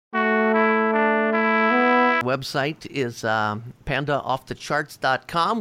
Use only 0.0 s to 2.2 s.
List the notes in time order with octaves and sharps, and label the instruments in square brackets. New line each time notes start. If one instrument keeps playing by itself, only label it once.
[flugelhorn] A3 [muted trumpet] F#4
[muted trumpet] E4
D4
E4
[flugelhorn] B3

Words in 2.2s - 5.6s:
website is um, pandaoffthecharts.com.